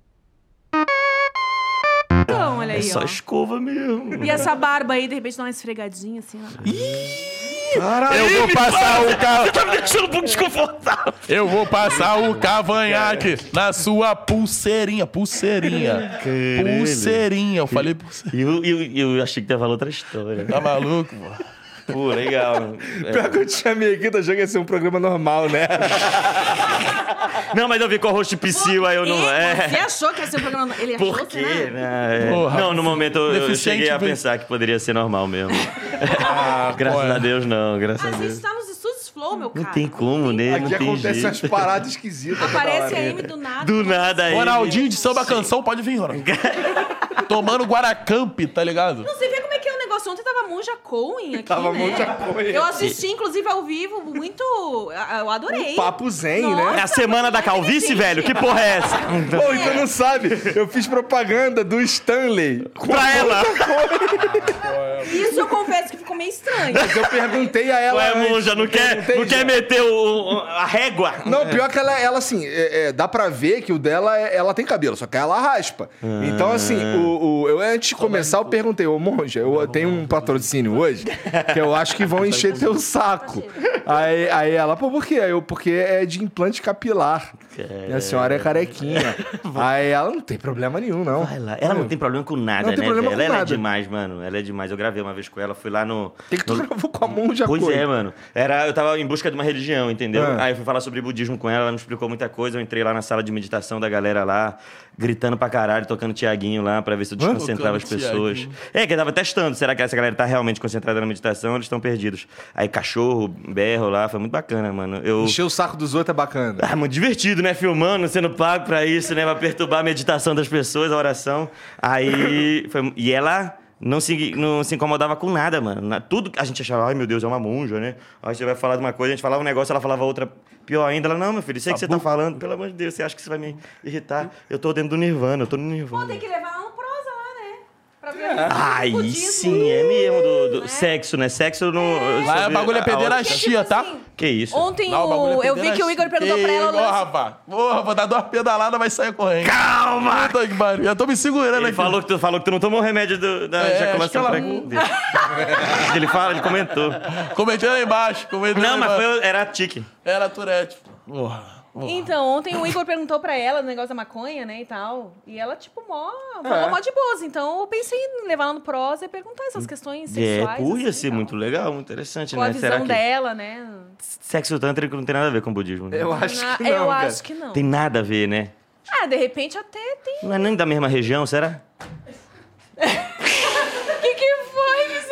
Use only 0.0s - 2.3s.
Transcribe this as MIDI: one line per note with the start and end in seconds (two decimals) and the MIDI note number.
0.73 0.83 63
0.88 1.27 73
1.35 1.82 84
1.84 2.01 74
2.10 2.23 41